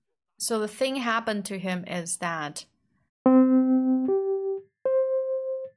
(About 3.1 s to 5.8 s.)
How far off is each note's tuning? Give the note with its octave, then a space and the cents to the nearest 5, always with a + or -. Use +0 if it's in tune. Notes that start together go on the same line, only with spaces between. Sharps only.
C4 -20
G4 -15
C5 +10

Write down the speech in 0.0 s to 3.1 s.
so the thing happened to him is that